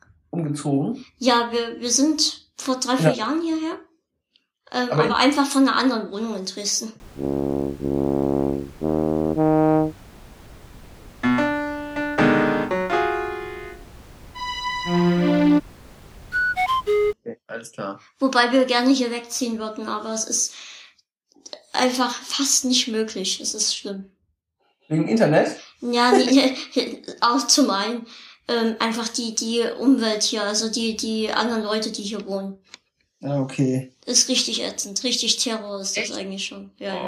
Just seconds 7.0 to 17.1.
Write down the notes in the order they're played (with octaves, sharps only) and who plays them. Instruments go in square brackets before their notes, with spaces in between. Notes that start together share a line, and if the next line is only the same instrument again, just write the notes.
[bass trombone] C#2
C#2
D#2
D#3
[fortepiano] B2
D4
D4
B2 D3 D#3 G#3 D4 D#4
F#3
F4 F#4 G#4
[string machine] B5
F3
D4
[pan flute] F#6
F#5
C6
G#4